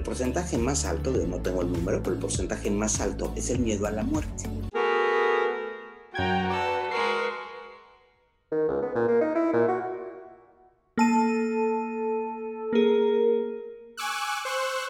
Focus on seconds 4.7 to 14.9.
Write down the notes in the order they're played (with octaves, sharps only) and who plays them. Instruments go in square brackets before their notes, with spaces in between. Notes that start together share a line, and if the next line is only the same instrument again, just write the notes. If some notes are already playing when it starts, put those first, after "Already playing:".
[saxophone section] A3 B3 F#4 G#4 A#4
[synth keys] F#2 G#6 [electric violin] F#4 [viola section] G5 A#5
[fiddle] A4 [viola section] B4 [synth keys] D5
[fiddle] G#3 F#4 [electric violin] A#4 [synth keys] C7
[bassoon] D#3
C#2
B3
A#2
A#3
D#4
E4
A#2
F#4
[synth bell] A#3 A5 D#7 [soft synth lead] A4
[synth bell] A#3 G#4 [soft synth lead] A#4
[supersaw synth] G#5 C#6 D6 E6 F#6
C5 C#6 E6 F#6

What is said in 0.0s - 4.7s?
porcentaje más alto, de no tengo el número, pero el porcentaje más alto es el miedo a la muerte,